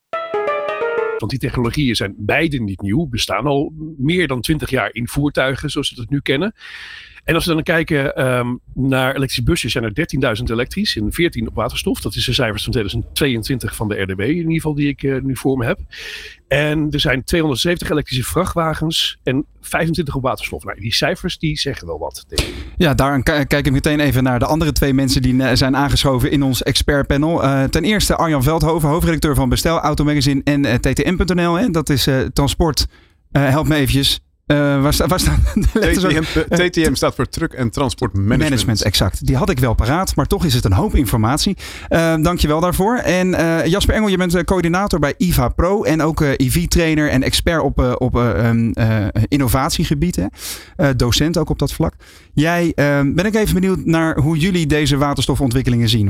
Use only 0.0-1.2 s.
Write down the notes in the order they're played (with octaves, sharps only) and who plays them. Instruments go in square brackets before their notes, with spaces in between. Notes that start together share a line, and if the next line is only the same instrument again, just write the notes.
[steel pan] E5
G#4
D5
D#5
A#4
A4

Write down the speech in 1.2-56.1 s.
Want die technologieën zijn beide niet nieuw, bestaan al meer dan twintig jaar in voertuigen zoals we het nu kennen. En als we dan kijken um, naar elektrische busjes, zijn er 13.000 elektrisch en 14 op waterstof. Dat is de cijfers van 2022 van de RDW, in ieder geval die ik uh, nu voor me heb. En er zijn 270 elektrische vrachtwagens en 25 op waterstof. Nou, die cijfers die zeggen wel wat. Denk ik. Ja, daar kijk ik meteen even naar de andere twee mensen die zijn aangeschoven in ons expertpanel. Uh, ten eerste Arjan Veldhoven, hoofdredacteur van Bestel Automagazine en uh, TTM.nl. Dat is transport. help me eventjes. Uh, waar, sta, waar staan de TTM, TTM staat voor Truck en Transport Management. Management, exact. Die had ik wel paraat, maar toch is het een hoop informatie. Uh, dankjewel daarvoor. En Jasper Engel, je bent coördinator bij IVA Pro en ook IV-trainer en expert op, op um, innovatiegebied. docent ook op dat vlak. Jij, ehm, ben ik even benieuwd naar hoe jullie deze waterstofontwikkelingen zien.